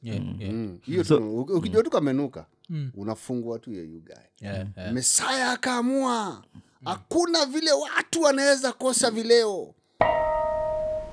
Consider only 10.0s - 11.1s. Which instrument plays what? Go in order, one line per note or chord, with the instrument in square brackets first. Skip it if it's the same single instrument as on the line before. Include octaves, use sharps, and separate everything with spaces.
[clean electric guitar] D#5 E5 A#5